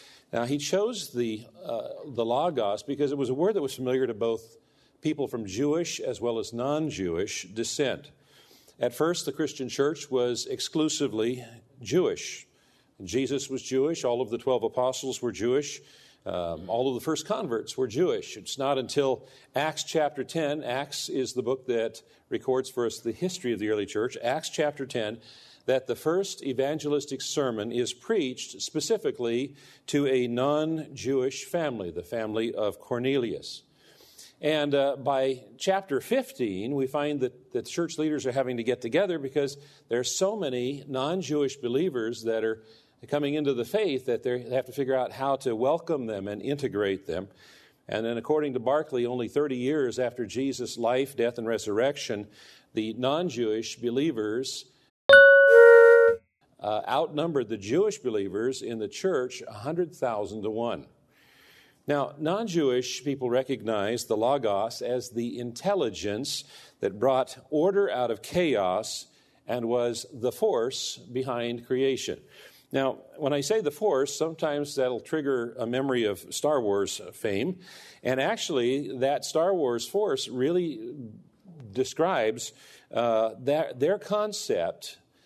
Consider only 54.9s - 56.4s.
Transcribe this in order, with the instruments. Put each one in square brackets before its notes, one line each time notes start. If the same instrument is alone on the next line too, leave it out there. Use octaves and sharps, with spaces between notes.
[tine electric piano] C#5 F#6
[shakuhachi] A#4